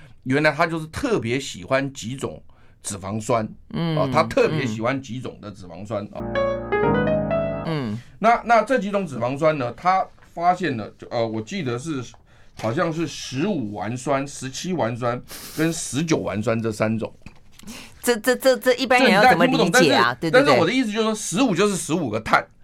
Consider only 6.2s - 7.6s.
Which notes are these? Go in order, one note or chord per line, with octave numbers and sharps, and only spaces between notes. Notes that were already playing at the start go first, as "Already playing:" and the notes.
Already playing: A#1 A#2 G#3
C#5
G#4
A#1 G#2 D#3 G#3 C#4 A#4
B4
D#5
E5